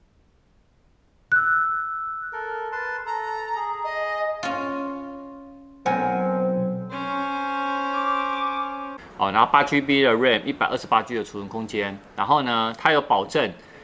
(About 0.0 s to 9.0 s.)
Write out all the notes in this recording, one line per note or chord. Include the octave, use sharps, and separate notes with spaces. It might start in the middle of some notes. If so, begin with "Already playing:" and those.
E6 F#6
A4 A#4
B4 A5 C6
A4 A#5
G#4
D#5
C#4 F4
B1 C4 A#4 F#5 G#5
C#4 C5
D6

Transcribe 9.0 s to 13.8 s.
哦，然后八 GB 的 RAM，一百二十八 G 的储存空间，然后呢，它有保证